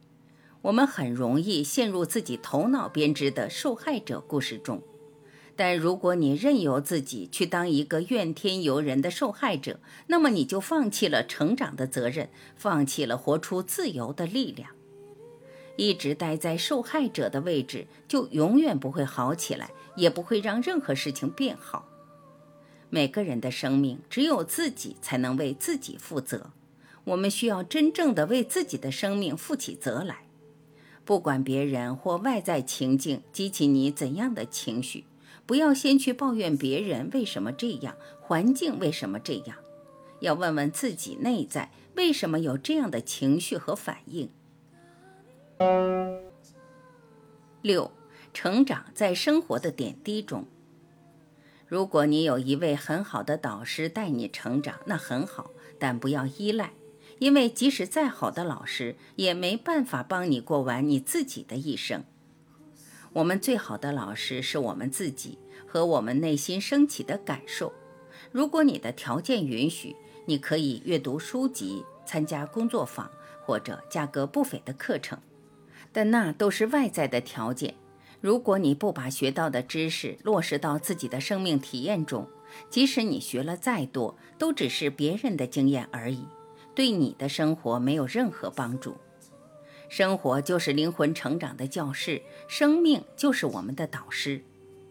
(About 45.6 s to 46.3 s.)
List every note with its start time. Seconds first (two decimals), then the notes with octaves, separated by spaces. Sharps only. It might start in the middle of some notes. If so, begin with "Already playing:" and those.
Already playing: F#3 F#4